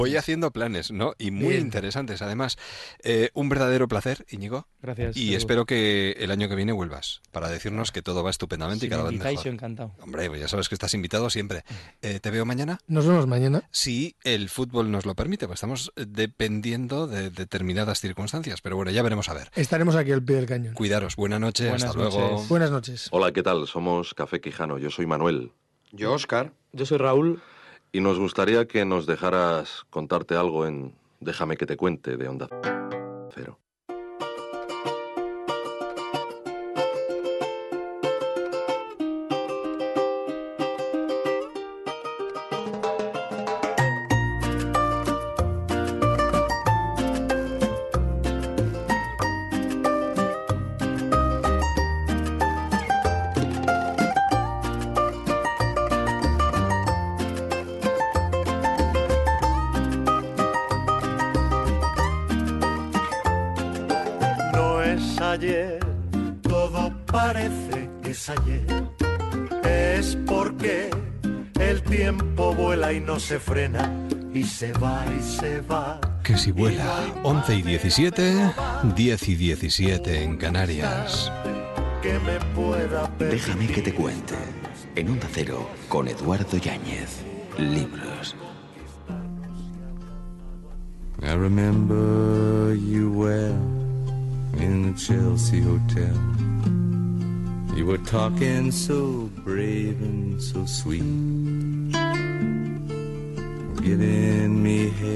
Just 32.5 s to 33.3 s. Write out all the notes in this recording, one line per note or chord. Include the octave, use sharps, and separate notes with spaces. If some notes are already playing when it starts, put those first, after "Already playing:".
Already playing: B2 G4
G3 B3 D4
B2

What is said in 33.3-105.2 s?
Cero. Y no se frena y se va y se va. Que si vuela 11 y 17, 10 y 17 en Canarias. Que me pueda Déjame que te cuente. En Onda Cero con Eduardo Yáñez. Libros. I remember you well in the Chelsea Hotel. You were talking so brave and so sweet.